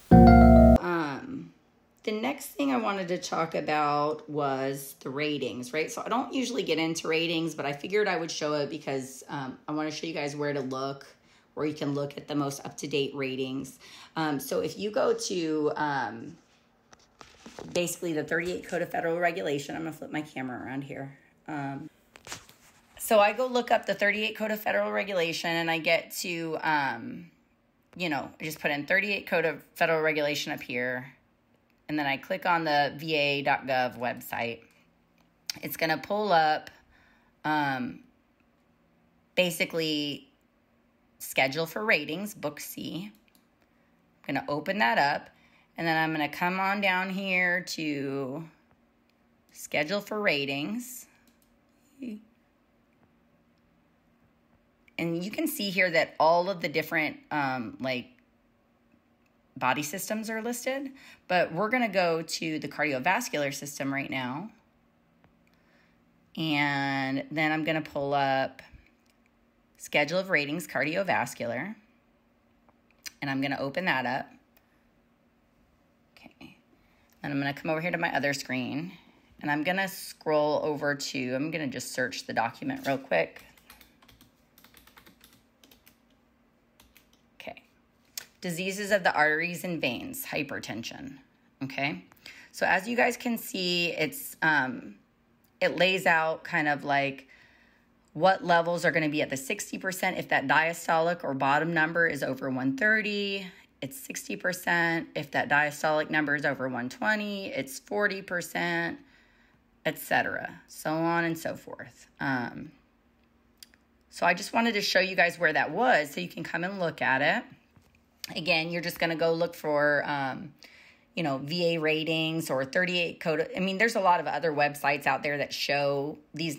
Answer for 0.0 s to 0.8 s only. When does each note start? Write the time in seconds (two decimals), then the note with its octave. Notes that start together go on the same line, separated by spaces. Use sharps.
0.11 C2 A#2 F3 A#3 F#5
0.27 F5
0.41 E5
0.56 D#5